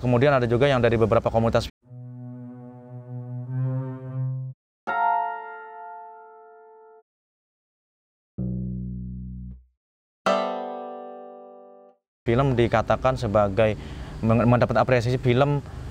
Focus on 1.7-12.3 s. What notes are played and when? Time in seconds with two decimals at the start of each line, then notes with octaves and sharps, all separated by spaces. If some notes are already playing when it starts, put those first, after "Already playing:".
1.84 B2
3.50 C3
4.87 A4 F5 A#5
8.38 B1
10.26 G3 B3 A4 C5 E5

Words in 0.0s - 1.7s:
kemudian ada juga yang dari beberapa komunitas